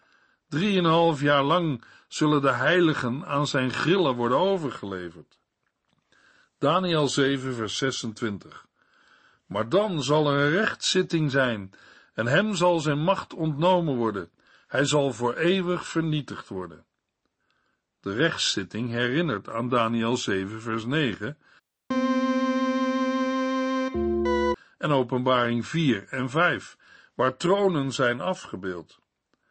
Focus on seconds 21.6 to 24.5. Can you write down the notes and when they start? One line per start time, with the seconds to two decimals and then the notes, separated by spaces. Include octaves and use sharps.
21.90 B3 C4
23.94 D2 A3 F4
24.25 B4